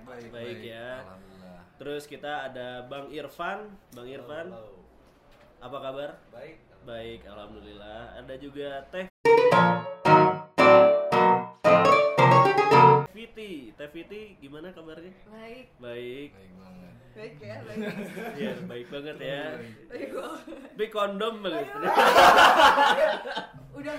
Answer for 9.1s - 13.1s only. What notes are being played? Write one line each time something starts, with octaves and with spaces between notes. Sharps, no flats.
A#4
B4
A#2 F3 C#5
G#2 D#3 F#3 A#3
A2 F#3 A3 C4 D5
B2 F#3 A#3
A2 F3 A3 C4 D#5
C#5
D5
C3 F3 A#3 C5
C#5
G4
G#4
F2 C#3 F#3 A#3 A4